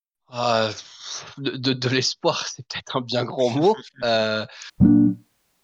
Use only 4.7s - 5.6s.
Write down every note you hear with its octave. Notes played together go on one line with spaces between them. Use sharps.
A#2 F#3 A#3 D4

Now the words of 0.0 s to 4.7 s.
Ah, de, l'espoir, c'est peut-être un bien grand mot. Euh,